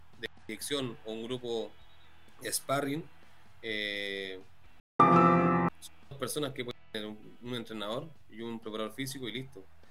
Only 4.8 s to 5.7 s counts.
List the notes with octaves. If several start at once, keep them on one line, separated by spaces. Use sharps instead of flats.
E2 C3 F3 D6
E6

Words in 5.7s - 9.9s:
son personas que pueden tener un, entrenador y un preparador físico y listo.